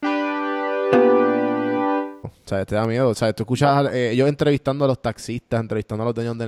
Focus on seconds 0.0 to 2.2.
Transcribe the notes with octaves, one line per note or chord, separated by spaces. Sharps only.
D4 G4 B4
A#2 B3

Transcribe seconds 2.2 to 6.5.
O sea, te da miedo. O sea, tú escuchas eh, ellos entrevistando a los taxistas, entrevistando a los dueños de